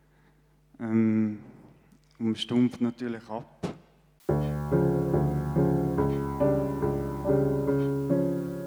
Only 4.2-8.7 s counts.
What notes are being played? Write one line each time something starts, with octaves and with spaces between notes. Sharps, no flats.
D2
C#3 F3
D2
C#3 F3
C#2
C#3 G3 D4
C#2
C#3 G3 D4
C#3
F3 C#4